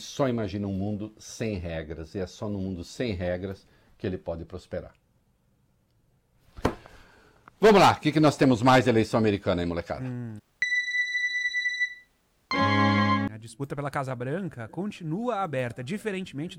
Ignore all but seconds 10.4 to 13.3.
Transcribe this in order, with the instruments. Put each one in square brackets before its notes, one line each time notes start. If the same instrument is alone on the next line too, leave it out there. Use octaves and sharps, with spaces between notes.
[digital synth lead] B6
[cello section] G#2 C#4 [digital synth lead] C6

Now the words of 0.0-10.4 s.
só imagina um mundo sem regras, e é só no mundo sem regras que ele pode prosperar. Vamos lá, o que, que nós temos mais de eleição americana aí, molecada? Hum,